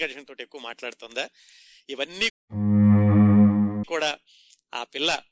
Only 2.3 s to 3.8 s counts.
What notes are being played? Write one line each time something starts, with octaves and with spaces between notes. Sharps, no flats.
G#2